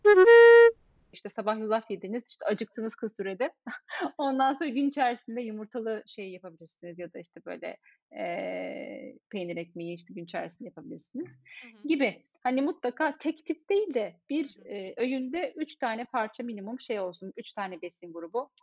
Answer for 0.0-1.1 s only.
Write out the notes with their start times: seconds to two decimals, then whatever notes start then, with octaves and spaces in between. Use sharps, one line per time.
0.05 G#4
0.15 F#4
0.26 A#4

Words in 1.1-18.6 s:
İşte, sabah yulaf yediniz, işte, acıktınız kısa sürede. Ondan sonra gün içerisinde yumurtalı şey yapabilirsiniz ya da, işte, böyle, eee, peynir ekmeği, işte, gün içerisinde yapabilirsiniz Hı hı. gibi. Hani, mutlaka tek tip değil de bir, hı. eee, öğünde 3 tane parça minimum şey olsun, 3 tane besin grubu